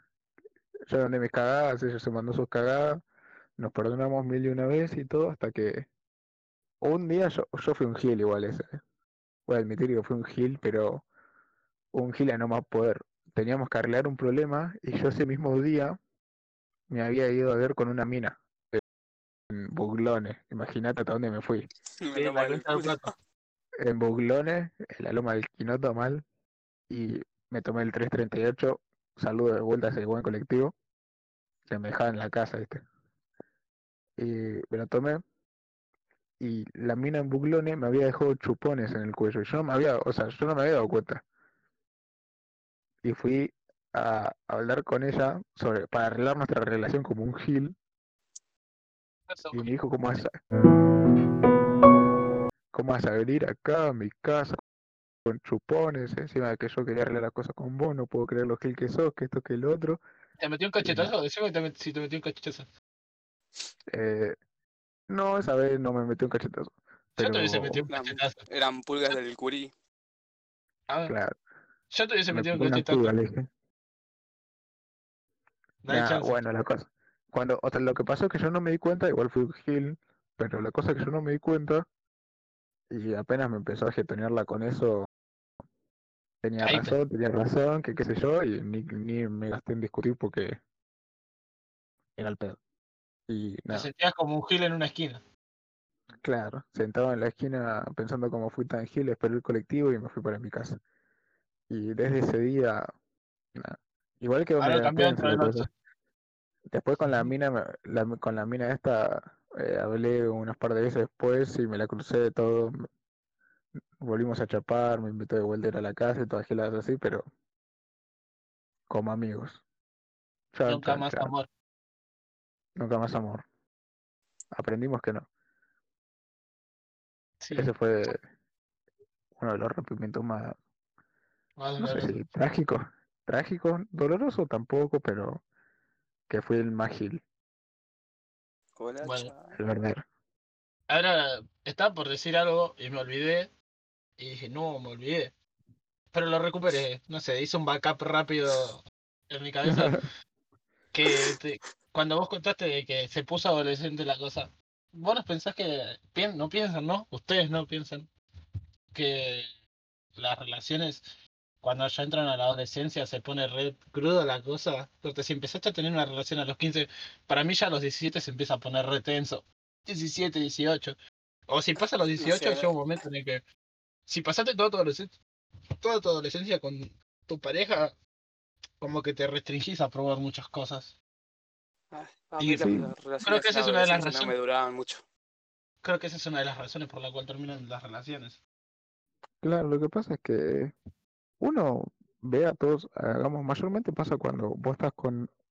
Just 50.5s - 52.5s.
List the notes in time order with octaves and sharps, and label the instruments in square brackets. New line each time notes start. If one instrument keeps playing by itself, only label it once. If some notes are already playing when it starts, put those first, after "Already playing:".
Already playing: [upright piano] A2 B3
E3
B2
B3
B2 C#5 C#6